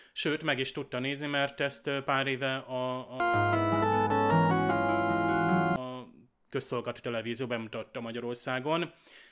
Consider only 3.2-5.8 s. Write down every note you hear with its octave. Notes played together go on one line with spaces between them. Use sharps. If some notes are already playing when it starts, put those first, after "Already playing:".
Already playing: A#3 F4
G#2
B3 E4
G#3
A4
B3
C#4 A4
E3 A#4
C#4 F#4
G#3 F4
E4
G#3
F#4
F#3